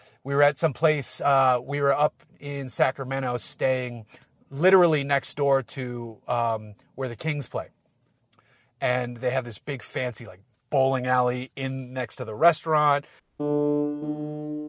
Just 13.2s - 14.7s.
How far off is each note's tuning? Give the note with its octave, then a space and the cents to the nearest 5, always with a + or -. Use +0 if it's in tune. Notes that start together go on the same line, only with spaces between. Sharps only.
D3 +0
D3 +40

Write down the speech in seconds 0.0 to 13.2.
We were at some place, uh, we were up in Sacramento staying literally next door to um, where the Kings play. And they have this big fancy, like, bowling alley in next to the restaurant.